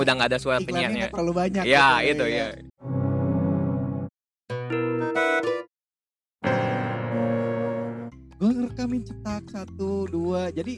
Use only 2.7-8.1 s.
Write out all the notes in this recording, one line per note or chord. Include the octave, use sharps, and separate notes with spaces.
G1 C3 E3 C#4
B2
E4 A#4
D#4
D4 B4 E5 F#5
F4 B4 D5
G1 F#2 A#2 B3 C5 G5
A#3 C#5